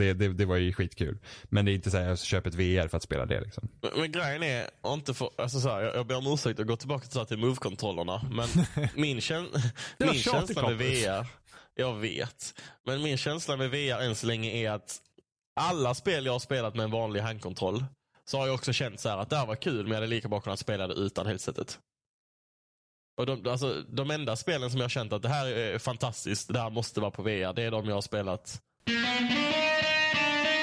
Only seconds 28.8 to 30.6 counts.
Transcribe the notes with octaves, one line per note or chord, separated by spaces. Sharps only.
A#3
B3
B3
D4
D#4
D#4
D4
D#4